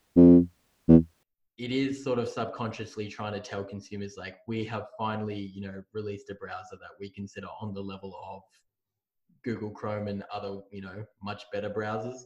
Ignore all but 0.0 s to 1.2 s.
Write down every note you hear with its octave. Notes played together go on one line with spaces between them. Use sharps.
F2
E2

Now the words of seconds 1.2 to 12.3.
it is sort of subconsciously trying to tell consumers like we have finally you know released a browser that we consider on the level of google chrome and other you know much better browsers